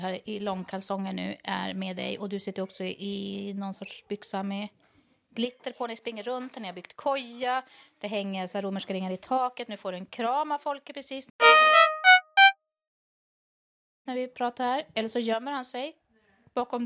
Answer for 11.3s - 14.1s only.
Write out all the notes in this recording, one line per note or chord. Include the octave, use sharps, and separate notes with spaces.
A#4 D#5
E5
F#5
G5